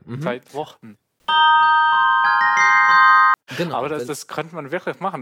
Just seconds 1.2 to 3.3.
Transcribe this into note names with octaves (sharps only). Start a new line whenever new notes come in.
A#5 D#6 G6 G7
A#5 D#6 G6
C6 G6
G#5 C6 F6 G#6
A#6
C6 D#6 G6 C7
C6 D#6 G6